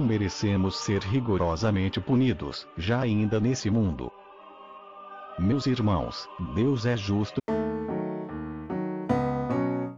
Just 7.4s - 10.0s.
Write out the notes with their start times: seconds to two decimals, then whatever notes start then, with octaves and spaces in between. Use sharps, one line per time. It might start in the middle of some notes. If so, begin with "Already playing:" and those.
7.48 D#2 A3
7.88 D#3 F#3
8.29 D#2
8.70 D#3 F#3
9.09 C#2 B3
9.49 B2 F#3 C#4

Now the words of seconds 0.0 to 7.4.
merecemos ser rigorosamente punidos, já ainda nesse mundo. Meus irmãos, Deus é justo